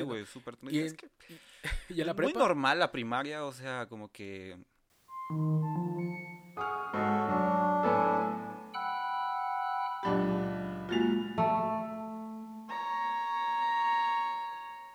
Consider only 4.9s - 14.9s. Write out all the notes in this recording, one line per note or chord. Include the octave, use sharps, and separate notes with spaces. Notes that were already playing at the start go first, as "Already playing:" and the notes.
C6
D#3
A5
F3
C#7
G#4 F#5 C#6 D#6 F6
G#2 F#4 A4 C#5
F#3 D4
A2 B3 A4 G#5
F#5 G5 B5 E6 F#6
C#2 A#2 F#3 D4 G4 B5
G#3 A#3 F4 F#4 A6 F7
A3
C#5 A#5